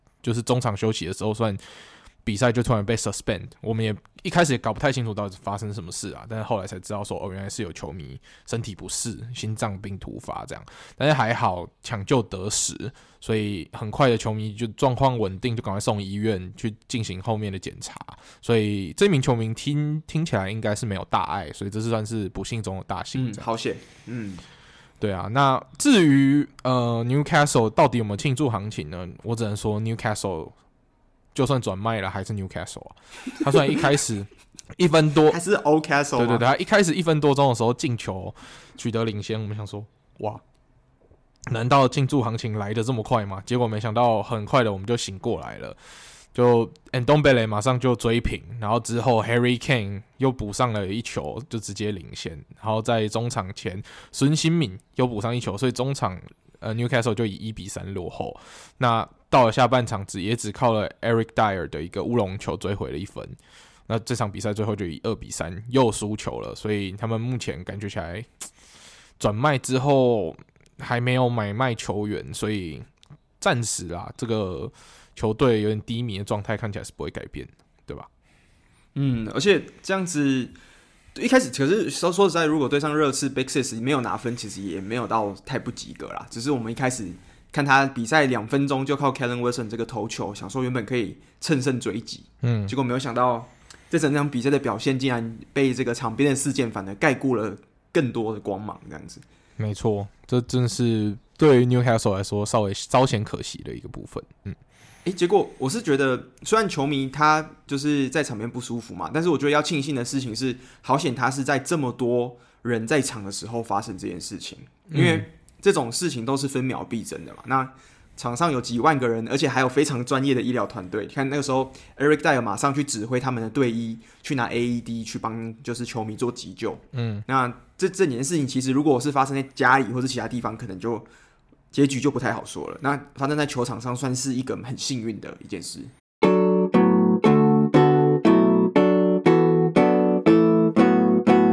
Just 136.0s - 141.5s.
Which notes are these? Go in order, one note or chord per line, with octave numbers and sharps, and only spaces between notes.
F#3 D4 A4
A2 F#3 B3
D3 A3 F#4 A4
D3 B3 F#4 A4
B2 F#3 A3 E4
F#3 D4 A4
E3 B3 F#4 A4
F#3 B3 D4 A4
E3 A3 E4 A4
A2 F#3 B3 F#4
A2 F#3 B3 F#4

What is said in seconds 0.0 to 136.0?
就是中场休息的时候，算 比赛就突然被 suspend。我们也一开始也搞不太清楚到底发生什么事啊，但是后来才知道说，哦，原来是有球迷身体不适，心脏病突发这样。但是还好抢救得时，所以很快的球迷就状况稳定，就赶快送医院去进行后面的检查。所以这名球迷听听起来应该是没有大碍，所以这是算是不幸中的大幸。嗯，好险，嗯。对啊，那至于呃，Newcastle 到底有没有庆祝行情呢？我只能说，Newcastle 就算转卖了，还是 Newcastle 啊。他虽然一开始 一分多，还是 Old Castle，对对对，他一开始一分多钟的时候进球 取得领先，我们想说，哇，难道进驻行情来的这么快吗？结果没想到，很快的我们就醒过来了。就 Ndombele 马上就追平，然后之后 Harry Kane 又补上了一球，就直接领先。然后在中场前，孙兴敏又补上一球，所以中场 呃 Newcastle 就以一比三落后。那到了下半场只也只靠了 Eric Dyer 的一个乌龙球追回了一分。那这场比赛最后就以二比三又输球了，所以他们目前感觉起来转卖之后还没有买卖球员，所以暂时啊这个。球队有点低迷的状态，看起来是不会改变，对吧？嗯，而且这样子 一开始，可是说说实在，如果对上热刺 Big Six 没有拿分，其实也没有到太不及格啦。只是我们一开始 看他比赛两分钟就靠 Kellen Wilson 这个头球，想说原本可以乘胜追击，嗯，结果没有想到 这整场比赛的表现竟然被这个场边的事件反而盖过了更多的光芒，这样子。没错，这真是对于 Newcastle 来说稍微稍显可惜的一个部分，嗯。诶，结果我是觉得，虽然球迷他就是在场边不舒服嘛，但是我觉得要庆幸的事情是，好险他是在这么多人在场的时候发生这件事情，因为这种事情都是分秒必争的嘛。那场上有几万个人，而且还有非常专业的医疗团队。你看那个时候，Eric Dier 马上去指挥他们的队医去拿 AED 去帮就是球迷做急救。嗯，那这这件事情其实如果我是发生在家里或者其他地方，可能就。结局就不太好说了。那发生在球场上，算是一个很幸运的一件事。